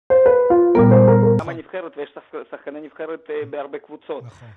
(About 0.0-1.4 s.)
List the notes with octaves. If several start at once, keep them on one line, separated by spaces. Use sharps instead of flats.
C5
B4
F4
A#2 G3 B3 A#4
C5
A#4
A#4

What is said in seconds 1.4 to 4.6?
גם הנבחרת, ויש שחקני נבחרת אה, בהרבה קבוצות. נכון.